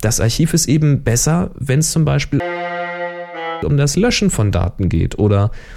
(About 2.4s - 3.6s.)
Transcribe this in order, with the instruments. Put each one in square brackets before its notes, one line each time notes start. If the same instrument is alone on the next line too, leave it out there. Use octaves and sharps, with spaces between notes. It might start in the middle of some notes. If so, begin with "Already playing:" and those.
Already playing: [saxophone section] F3
E3